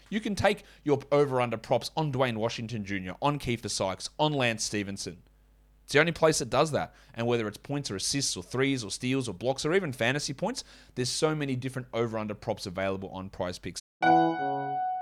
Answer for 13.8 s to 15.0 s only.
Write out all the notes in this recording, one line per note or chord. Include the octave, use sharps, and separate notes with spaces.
E3 F#5
C#3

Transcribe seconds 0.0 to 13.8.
You can take your over/under props on Duane Washington Jr., on Keifer Sykes, on Lance Stephenson. It's the only place that does that. And whether it's points or assists or threes or steals or blocks or even fantasy points, there's so many different over under props available on Prize Picks.